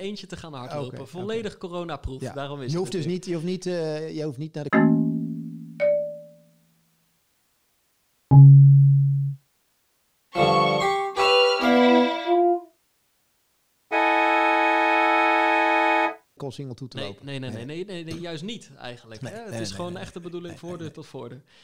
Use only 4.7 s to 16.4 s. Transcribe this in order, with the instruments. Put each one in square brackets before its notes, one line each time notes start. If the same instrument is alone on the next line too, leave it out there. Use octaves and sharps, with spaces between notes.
[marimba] E3 A3 A#3 C#4 F#4
D5
[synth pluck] C#3
[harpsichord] G2 D3 F3 [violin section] C#6
[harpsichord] G4 C6
[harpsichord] G4 C#5 E5 [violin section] B4 F6
[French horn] B3 [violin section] E4 [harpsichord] D5 F5
[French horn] F4
[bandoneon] E4 A4 D#5 E5 F#5 G#5